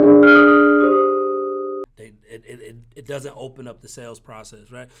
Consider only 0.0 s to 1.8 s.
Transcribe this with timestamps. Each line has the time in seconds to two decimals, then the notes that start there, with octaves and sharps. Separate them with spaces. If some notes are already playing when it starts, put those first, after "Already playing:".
Already playing: D4 G#4 D5
0.23 F6
0.35 D#6
0.80 G4 C5 D#6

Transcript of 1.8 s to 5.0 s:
They it, it, it, doesn't open up the sales process, right?